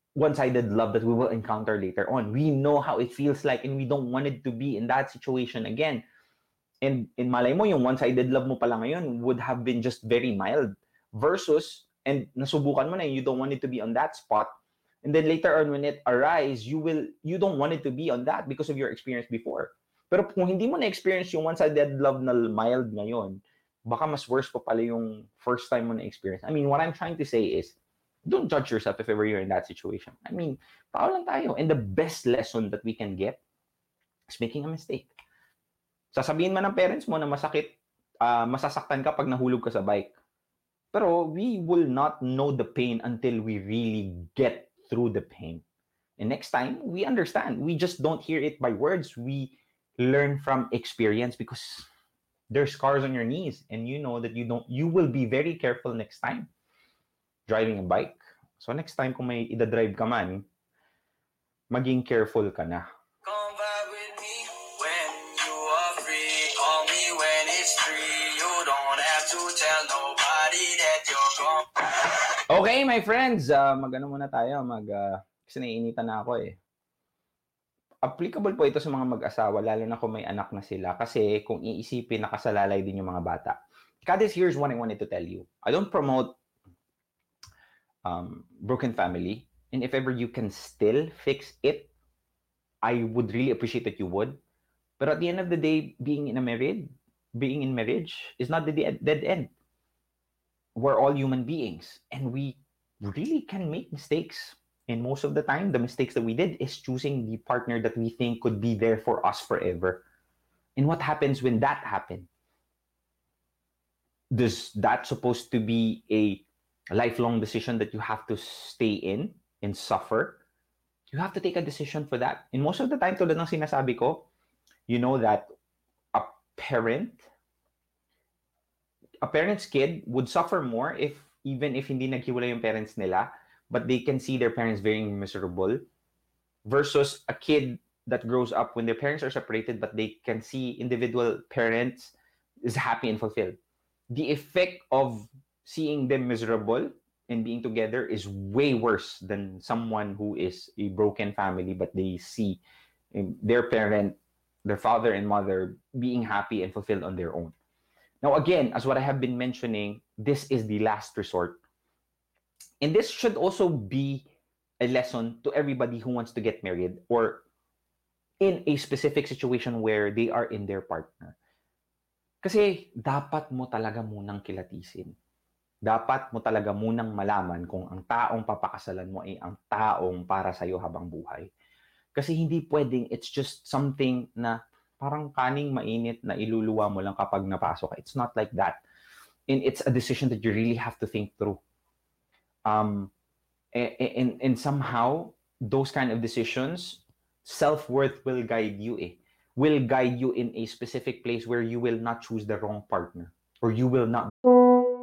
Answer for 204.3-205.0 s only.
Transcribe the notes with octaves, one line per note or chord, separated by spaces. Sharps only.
B3